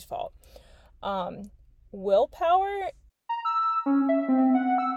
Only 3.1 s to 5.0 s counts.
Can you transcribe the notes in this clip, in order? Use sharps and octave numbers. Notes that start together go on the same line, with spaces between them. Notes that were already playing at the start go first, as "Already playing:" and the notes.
A#5
E6
C#4
E5
C4
F#5
E6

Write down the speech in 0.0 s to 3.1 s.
fault. Um, willpower